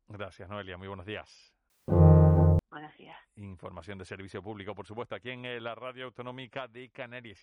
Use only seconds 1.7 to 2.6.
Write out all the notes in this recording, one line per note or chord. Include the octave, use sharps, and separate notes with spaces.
F2 D#3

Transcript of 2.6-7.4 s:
Buenos días. Información de servicio público, por supuesto, aquí en eh, la radio autonómica de Canarias.